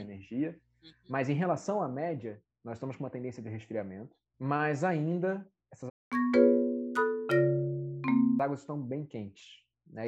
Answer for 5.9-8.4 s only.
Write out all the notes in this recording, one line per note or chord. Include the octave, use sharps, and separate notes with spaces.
B3 C#6 G#6 A#6
B3 F4 G#4 B4 C#5
A4 B5 D#6 F#6
C#3 F4 D5 A#6
A#3 C4